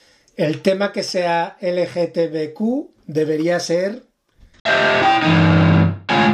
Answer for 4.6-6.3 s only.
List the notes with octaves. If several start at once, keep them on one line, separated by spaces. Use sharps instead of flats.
G4 C5 D#5 E5
E4 G5
G2 E3 D#4
A2 D3 G#3 F4 C#5 G#5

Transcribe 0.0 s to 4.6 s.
el tema que sea LGTBQ debería ser